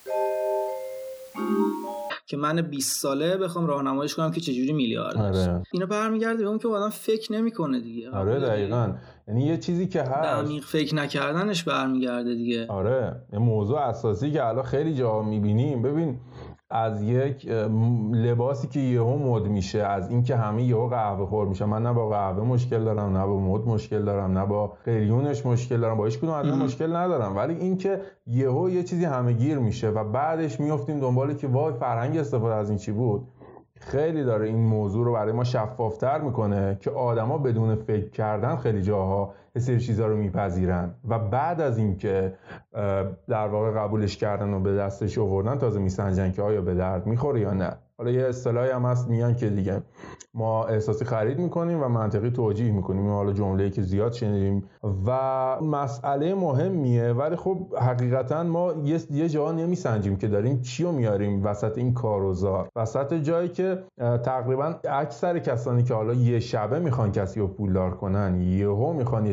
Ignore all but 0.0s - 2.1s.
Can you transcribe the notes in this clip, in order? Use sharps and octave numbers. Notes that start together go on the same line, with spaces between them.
G4 C5 D#5 A5
C5
G#3 A3 C#4 D#4 F4 G4
A#5
D5 G#5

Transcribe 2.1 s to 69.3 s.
که من 20 ساله بخوام راهنماییش کنم که چجوری میلیارد آره. اینا برمیگرده به اون که آدم فکر نمی‌کنه دیگه. آره دقیقا. یعنی یه چیزی که هست. عمیق فکر نکردنش برمیگرده دیگه. آره. یه موضوع اساسی که الان خیلی جا می‌بینیم. ببین از یک لباسی که یهو مد میشه از اینکه همه یهو قهوه خور میشه من نه با قهوه مشکل دارم نه با مد مشکل دارم نه با قلیونش مشکل دارم با هیچ کدوم از. مشکل ندارم. ولی اینکه یهو یه چیزی همه گیر میشه و بعدش میفتیم دنبالی که وای فرهنگ استفاده از این چی بود؟ خیلی داره این موضوع رو برای ما شفافتر می‌کنه که آدما بدون فکر کردن خیلی جاها یه سری چیزا رو میپذیرن. و بعد از اینکه در واقع قبولش کردن و به دستش آوردن تازه میسنجن که آیا به درد می‌خوره یا نه. حالا یه اصطلاحی هم هست میگن که دیگه ما احساسی خرید می‌کنیم و منطقی توجیه می‌کنیم. حالا جمله‌ای که زیاد شنیدیم. و مسئله مهمیه ولی خب حقیقتا ما یه, یه جا نمیسنجیم که داریم چی رو میاریم وسط این کاروزار وسط جایی که تقریبا اکثر کسانی که حالا یه شبه می‌خوان کسی رو پولدار کنن یهو می‌خوان یه